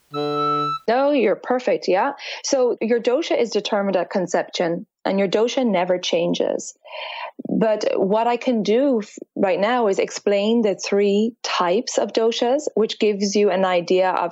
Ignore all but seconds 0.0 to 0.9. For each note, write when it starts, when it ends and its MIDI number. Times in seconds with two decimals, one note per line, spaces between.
0.14 0.68 50
0.14 0.76 88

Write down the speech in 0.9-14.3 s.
No, you're perfect. Yeah. So your dosha is determined at conception and your dosha never changes. But what I can do right now is explain the three types of doshas, which gives you an idea of